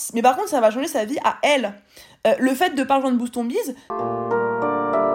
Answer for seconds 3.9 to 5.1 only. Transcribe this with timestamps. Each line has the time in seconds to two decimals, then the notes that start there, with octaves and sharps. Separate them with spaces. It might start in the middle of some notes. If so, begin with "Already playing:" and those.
Already playing: A3 F4 G4
3.99 A#2
4.30 G3 A#4
4.62 D3 D5
4.93 G3 E5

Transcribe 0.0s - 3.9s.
Mais par contre, ça va changer sa vie à elle. Euh, le fait de pas rejoindre Boost on Biz,